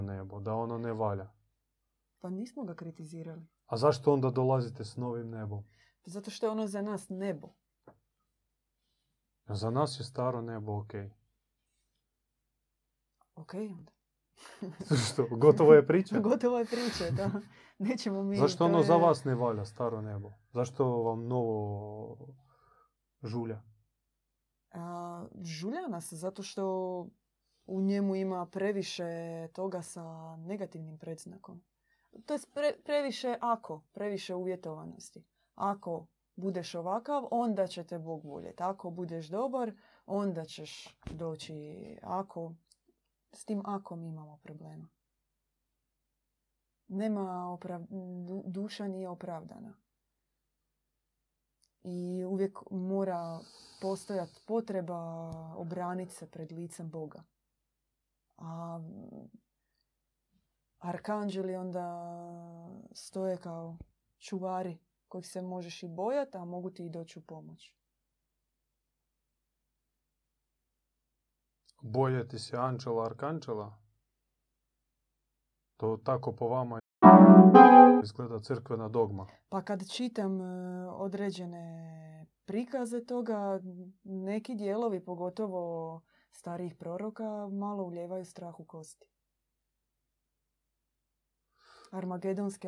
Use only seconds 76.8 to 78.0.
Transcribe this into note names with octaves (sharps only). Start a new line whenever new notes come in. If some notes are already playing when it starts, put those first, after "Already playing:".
F#3 G3 A3 D4 E4 F#4
B3 C4 G#4 G5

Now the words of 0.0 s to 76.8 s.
nebo, da ono ne valja. Pa nismo ga kritizirali. A zašto onda dolazite s novim nebom? Zato što je ono za nas nebo. Za nas je staro nebo ok. Ok, onda. Što, gotovo je priča? Gotovo je priča, da. Nećemo mi... Zašto to ono je- za vas ne valja, staro nebo? Zašto vam novo žulja? A, žulja nas zato što u njemu ima previše toga sa negativnim predznakom. To je pre, previše ako, previše uvjetovanosti. Ako budeš ovakav, onda će te Bog voljeti. Ako budeš dobar, onda ćeš doći. Ako, s tim akom imamo problema. Nema oprav... du- duša nije opravdana. I uvijek mora postojati potreba obraniti se pred licem Boga. A arkanđeli onda stoje kao čuvari kojih se možeš i bojati, a mogu ti i doći u pomoć. Bojati se anđela, arkanđela? To tako po vama